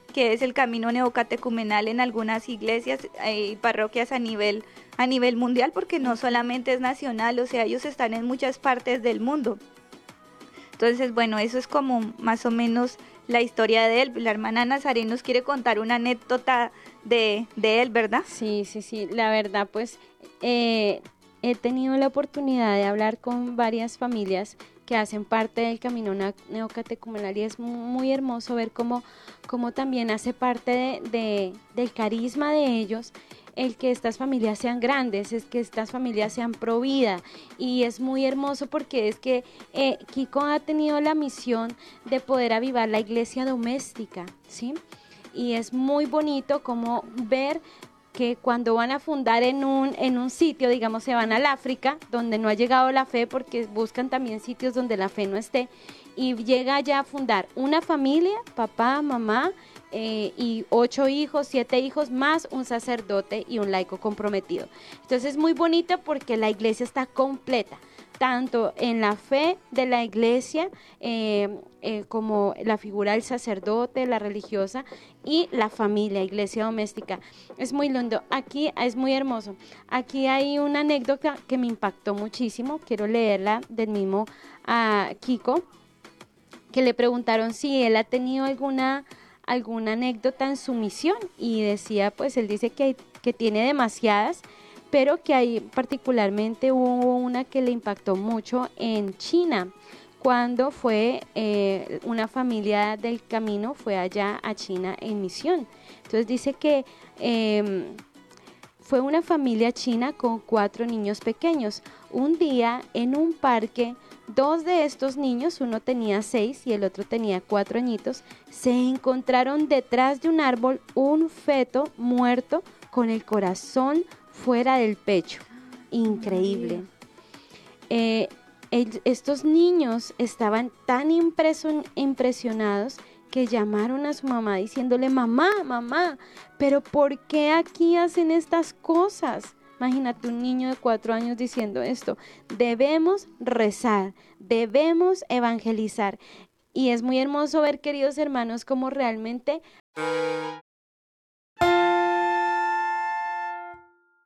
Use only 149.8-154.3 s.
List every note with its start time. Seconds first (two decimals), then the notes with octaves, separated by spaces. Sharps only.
149.97 D#3 A#4 B4 G#5
151.61 F4 A5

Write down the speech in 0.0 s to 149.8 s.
que es el camino neocatecumenal en algunas iglesias eh, y parroquias a nivel, a nivel mundial, porque no solamente es nacional, o sea, ellos están en muchas partes del mundo. Entonces, bueno, eso es como más o menos la historia de él. La hermana Nazaret nos quiere contar una anécdota de, él, ¿verdad? Sí, sí, sí. La verdad, pues eh, he tenido la oportunidad de hablar con varias familias que hacen parte del camino neocatecumenal y es muy hermoso ver cómo, también hace parte de, del carisma de ellos el que estas familias sean grandes, es que estas familias sean pro vida. Y es muy hermoso porque es que eh, Kiko ha tenido la misión de poder avivar la iglesia doméstica, ¿sí? Y es muy bonito como ver que cuando van a fundar en un, en un sitio, digamos, se van al África, donde no ha llegado la fe, porque buscan también sitios donde la fe no esté, y llega ya a fundar una familia, papá, mamá, eh, y ocho hijos, siete hijos, más un sacerdote y un laico comprometido. Entonces es muy bonito porque la iglesia está completa tanto en la fe de la iglesia eh, eh, como la figura del sacerdote, la religiosa y la familia, iglesia doméstica. Es muy lindo. Aquí es muy hermoso. Aquí hay una anécdota que me impactó muchísimo. Quiero leerla del mismo a Kiko, que le preguntaron si él ha tenido alguna alguna anécdota en su misión y decía, pues él dice que, que tiene demasiadas, pero que hay particularmente hubo una que le impactó mucho en China, cuando fue eh, una familia del camino, fue allá a China en misión. Entonces dice que em, fue una familia china con cuatro niños pequeños. Un día en un parque Dos de estos niños, uno tenía seis y el otro tenía cuatro añitos, se encontraron detrás de un árbol un feto muerto con el corazón fuera del pecho. Increíble. Eh, estos niños estaban tan impresionados que llamaron a su mamá diciéndole, mamá, mamá, pero ¿por qué aquí hacen estas cosas? Imagínate un niño de cuatro años diciendo esto. Debemos rezar, debemos evangelizar. Y es muy hermoso ver, queridos hermanos, cómo realmente